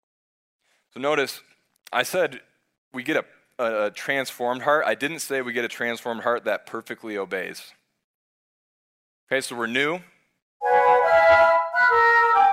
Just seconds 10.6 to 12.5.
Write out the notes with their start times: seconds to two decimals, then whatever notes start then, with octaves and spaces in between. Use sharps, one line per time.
10.62 B4 C#5 F#5 G#5
11.02 E5 G#5 B5 F6
11.73 F5 B5 F6 F#6
11.90 A#4 E6
12.35 G5 G#5 D6